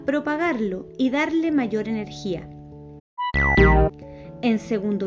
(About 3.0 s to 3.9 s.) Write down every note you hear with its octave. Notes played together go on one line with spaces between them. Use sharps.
B5
C#2 B6
A#1 D#3 G3